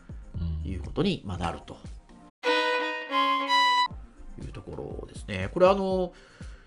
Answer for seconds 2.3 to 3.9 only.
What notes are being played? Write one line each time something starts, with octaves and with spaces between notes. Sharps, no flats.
D#4 B4
D#4
C#4 C6
B5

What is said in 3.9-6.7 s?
いうところですね。これあの